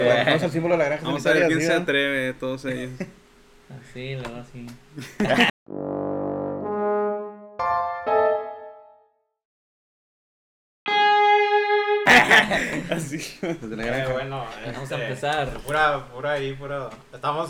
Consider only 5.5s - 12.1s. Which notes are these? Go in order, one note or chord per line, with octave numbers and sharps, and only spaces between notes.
G1
G#3
C5 F5 A5 C6 D6
A4 D#5 E5 G#5 A5
G#4